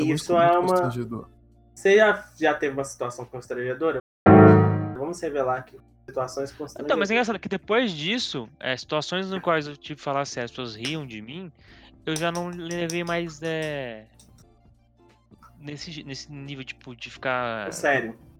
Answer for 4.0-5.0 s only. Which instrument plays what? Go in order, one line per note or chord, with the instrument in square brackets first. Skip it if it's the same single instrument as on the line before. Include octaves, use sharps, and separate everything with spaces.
[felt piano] G#2 D#3 F#3 A3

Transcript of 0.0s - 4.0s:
é muito, Isso é muito uma- constrangedor. Você já, já teve uma situação constrangedora?